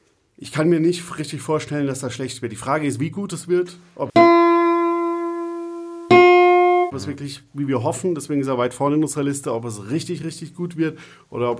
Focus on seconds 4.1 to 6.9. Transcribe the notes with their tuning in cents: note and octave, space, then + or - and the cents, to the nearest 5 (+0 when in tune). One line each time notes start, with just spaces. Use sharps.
F4 -45
F4 +35